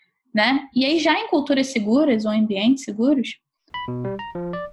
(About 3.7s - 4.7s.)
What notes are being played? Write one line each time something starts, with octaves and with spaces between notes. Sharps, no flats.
B5
B2
G3
A#5
F3
D5